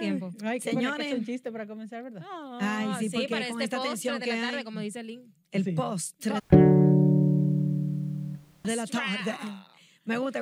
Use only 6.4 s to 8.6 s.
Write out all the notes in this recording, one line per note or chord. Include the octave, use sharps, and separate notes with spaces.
D3 F#3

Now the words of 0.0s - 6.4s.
tiempo. Ay, qué Señores. es un chiste para comenzar, ¿verdad? Ay, sí, porque para con este esta postre tensión de que la tarde, hay. como dice Lynn. El Sí. postre